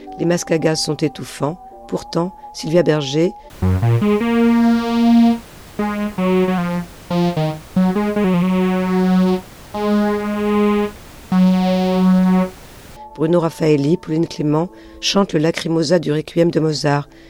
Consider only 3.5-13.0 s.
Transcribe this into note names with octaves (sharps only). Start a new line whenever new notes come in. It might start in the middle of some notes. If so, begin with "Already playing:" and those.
F#2
A#2
G#3
A#3
G#3
F#3
F#3
F3
F3
D#3
F#3
G#3
G#3
F#3
F3
F#3
G#3
F#3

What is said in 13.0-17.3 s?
Bruno Raffaelli, Pauline Clément chantent le lacrymosa du requiem de Mozart.